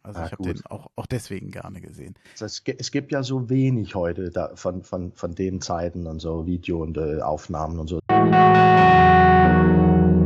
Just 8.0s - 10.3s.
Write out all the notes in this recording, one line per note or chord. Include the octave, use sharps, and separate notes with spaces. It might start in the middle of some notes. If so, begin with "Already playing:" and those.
A2 E3 G#3 F#4
F#4
F#4
E2 C#3 F#3 F#4
E2 D#3 F#3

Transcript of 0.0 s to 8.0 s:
Also Ah, ich habe den auch, auch deswegen gerne gesehen. Es, gi- es gibt ja so wenig heute da, von, von, von den Zeiten und so Video und äh, Aufnahmen und so.